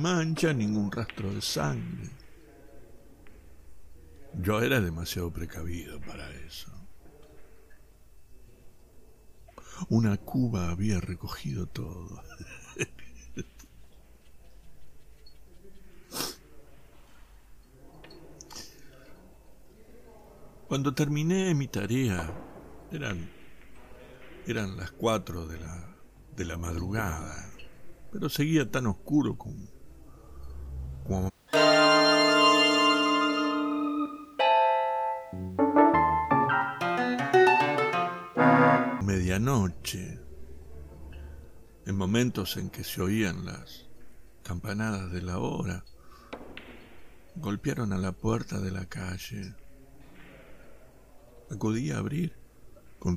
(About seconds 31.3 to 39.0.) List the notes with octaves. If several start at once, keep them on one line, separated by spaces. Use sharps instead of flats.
D#3 A3 D4 C6 D#6 F6 A6
C5 E5 G#5 A5
F#2
C#4 D4 A4
D4 E4 A4 A#4 E5
D#2 A5 C6
A#2 C#3 C#4 G#4 A5 D6
G5 A#5 B5 E6 F6 G6
F3
B3
C#3
F#4
A5
D3
A4
F3
B2 D#3 B3 C4 B4 C#5 F5